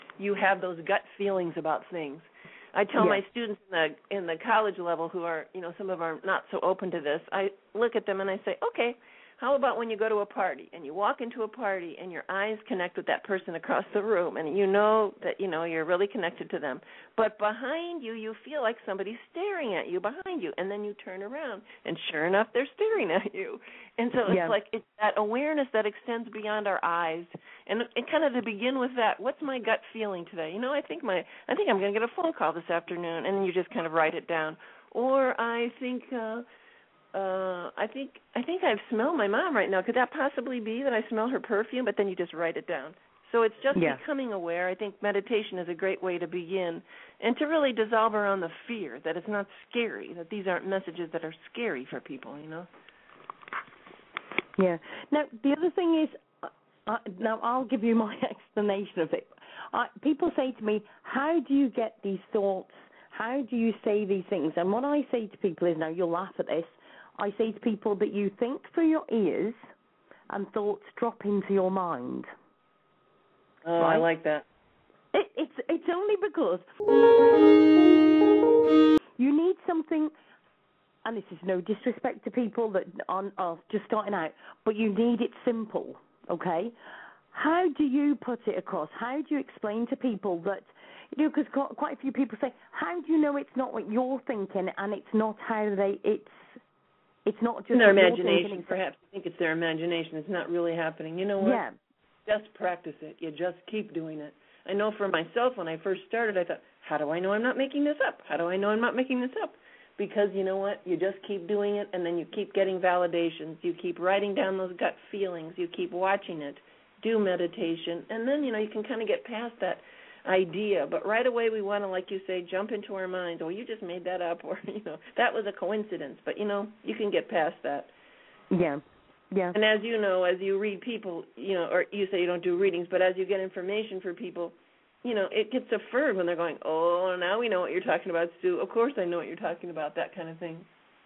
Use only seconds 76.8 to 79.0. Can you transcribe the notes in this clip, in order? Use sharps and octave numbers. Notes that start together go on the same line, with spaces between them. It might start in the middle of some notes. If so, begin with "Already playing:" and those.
Already playing: G#4
C#4 A#4
A#4
A#4
D#4 G#4
F4
G#4
A#4
D#4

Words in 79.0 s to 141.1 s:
you need something, and this is no disrespect to people that are, are just starting out, but you need it simple. Okay, how do you put it across? How do you explain to people that? You know, because quite a few people say, "How do you know it's not what you're thinking, and it's not how they? It's it's not just their imagination. Perhaps you think it's their imagination. It's not really happening. You know what? Yeah. Just practice it. You just keep doing it. I know for myself when I first started, I thought, how do I know I'm not making this up? How do I know I'm not making this up? Because you know what? You just keep doing it, and then you keep getting validations. You keep writing down those gut feelings. You keep watching it. Do meditation, and then you know you can kind of get past that idea. But right away we want to, like you say, jump into our minds. Oh, you just made that up, or you know that was a coincidence. But you know you can get past that. Yeah. Yeah. And as you know, as you read people, you know, or you say you don't do readings, but as you get information for people, you know, it gets affirmed when they're going, "Oh, now we know what you're talking about, Sue. Of course, I know what you're talking about." That kind of thing.